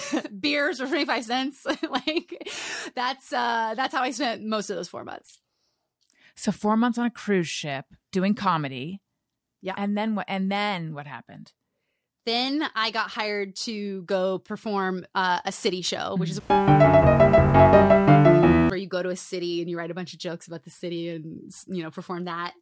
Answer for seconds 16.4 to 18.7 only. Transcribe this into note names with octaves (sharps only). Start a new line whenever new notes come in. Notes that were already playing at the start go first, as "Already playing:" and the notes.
G3 G#5
D3 G5
E5
F#2
E5
F#1 D#5
G3 E5
E5
F#1
F#2 E5
G3 D#5
G3 E5
D3 F5
F3 E5
E2